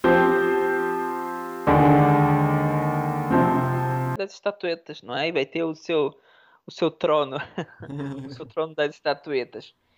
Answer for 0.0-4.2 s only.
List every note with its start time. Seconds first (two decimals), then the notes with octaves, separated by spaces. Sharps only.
0.04 F3 C4 G4 C5
1.67 D#2 D3 G#3 D4
3.31 C3 F3 C4